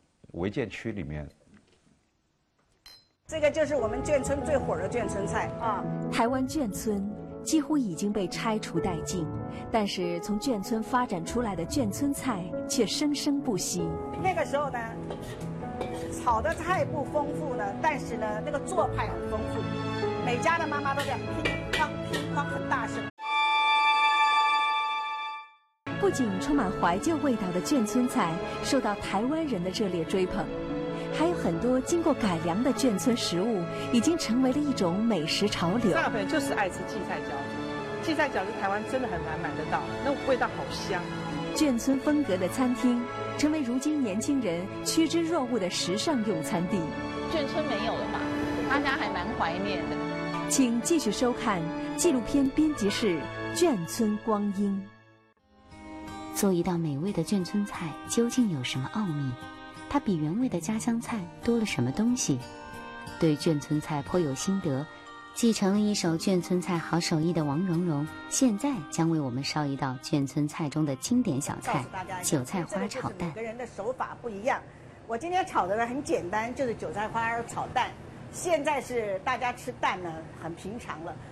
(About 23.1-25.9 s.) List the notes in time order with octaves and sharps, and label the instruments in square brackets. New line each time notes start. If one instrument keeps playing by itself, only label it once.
[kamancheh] A5 D6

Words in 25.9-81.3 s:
不仅充满怀旧味道的眷村菜受到台湾人的热烈追捧，还有很多经过改良的眷村食物已经成为了一种美食潮流。大部分就是爱吃荠菜饺子，荠菜饺子台湾真的很难买得到，那味道好香。眷村风格的餐厅成为如今年轻人趋之若鹜的时尚用餐地。眷村没有了吧？大家还蛮怀念的。请继续收看。纪录片编辑室《眷村光阴》。做一道美味的眷村菜究竟有什么奥秘？它比原味的家乡菜多了什么东西？对眷村菜颇有心得，继承了一手眷村菜好手艺的王蓉蓉，现在将为我们烧一道眷村菜中的经典小菜——韭菜花炒蛋。每个人的手法不一样，我今天炒的呢很简单，就是韭菜花炒蛋。现在是大家吃蛋呢很平常了，